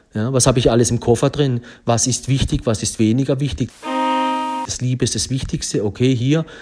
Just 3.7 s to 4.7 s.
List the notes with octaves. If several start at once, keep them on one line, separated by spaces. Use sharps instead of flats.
C4 D#4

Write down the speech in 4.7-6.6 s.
das Liebe ist das Wichtigste, okay, hier